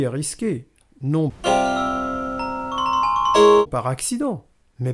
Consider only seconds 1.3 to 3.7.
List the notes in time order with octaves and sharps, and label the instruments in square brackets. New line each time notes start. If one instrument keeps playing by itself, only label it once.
[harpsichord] C3 G3 C4 F4 [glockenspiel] F6
[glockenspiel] F6
E6
A#5
C#6
C6
A#5
C6
G#5
C#6
C6
[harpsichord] G#3 E4 A#4 C#5 [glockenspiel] A#5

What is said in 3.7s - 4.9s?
par accident, mais